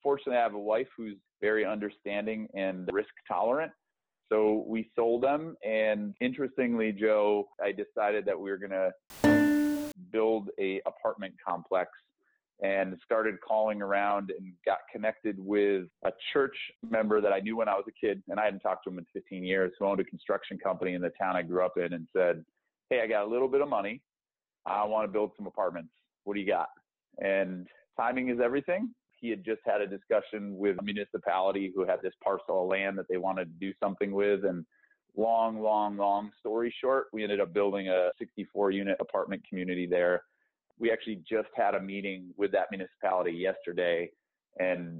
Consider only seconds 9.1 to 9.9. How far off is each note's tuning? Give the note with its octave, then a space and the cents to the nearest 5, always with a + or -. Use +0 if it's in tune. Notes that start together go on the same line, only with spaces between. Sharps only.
D4 +10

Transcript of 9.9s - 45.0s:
build a apartment complex, and started calling around and got connected with a church member that I knew when I was a kid, and I hadn't talked to him in 15 years, who owned a construction company in the town I grew up in, and said, "Hey, I got a little bit of money. I want to build some apartments. What do you got?" And timing is everything. He had just had a discussion with a municipality who had this parcel of land that they wanted to do something with. And long, long, long story short, we ended up building a 64 unit apartment community there. We actually just had a meeting with that municipality yesterday, and